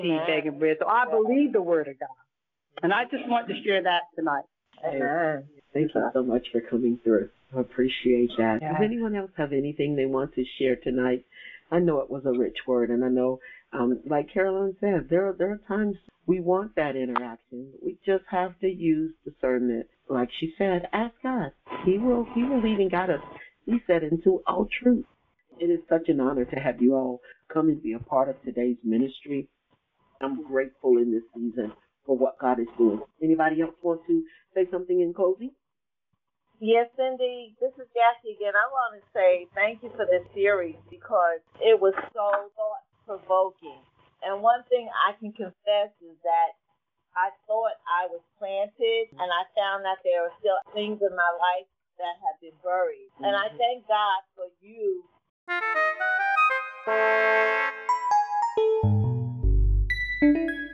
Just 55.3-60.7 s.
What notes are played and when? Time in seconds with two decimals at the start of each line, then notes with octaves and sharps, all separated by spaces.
55.49 F4
55.61 A4
55.75 D#5
56.01 F#5
56.19 G5
56.37 D#6
56.50 C5
56.87 A3 C#4 A4 C5
57.89 B5
58.11 G#5
58.42 A#5
58.57 A4
58.83 G#2
59.04 B2
59.43 G1
59.90 B6
60.22 D4
60.35 E4
60.48 G#6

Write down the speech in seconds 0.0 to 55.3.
seed begging bread. So I believe the word of God. And I just want to share that tonight. Amen. Thank you so much for coming through. I appreciate that. Yeah. Does anyone else have anything they want to share tonight? I know it was a rich word, and I know, um, like Carolyn said, there are, there are times we want that interaction. We just have to use discernment. Like she said, ask God. He will He will lead and guide us. He said into all truth. It is such an honor to have you all come and be a part of today's ministry. I'm grateful in this season for what God is doing. Anybody else want to say something in closing? Yes, Cindy, this is Jackie again. I want to say thank you for this series because it was so thought provoking. And one thing I can confess is that I thought I was planted, and I found that there are still things in my life that have been buried. And I mm-hmm. thank God for you